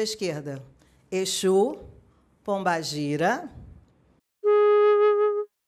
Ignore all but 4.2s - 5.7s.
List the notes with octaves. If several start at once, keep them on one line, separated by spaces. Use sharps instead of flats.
G#4